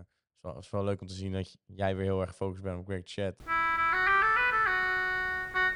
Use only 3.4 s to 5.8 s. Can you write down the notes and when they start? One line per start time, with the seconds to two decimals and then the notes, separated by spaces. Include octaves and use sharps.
3.48 E4
3.78 E4
3.93 F#4
4.07 G4
4.22 A4
4.37 B4
4.52 A4
4.67 F#4
5.54 F#4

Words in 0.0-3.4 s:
het, is wel, het is wel leuk om te zien dat jij weer heel erg gefocust bent op Greg Chat.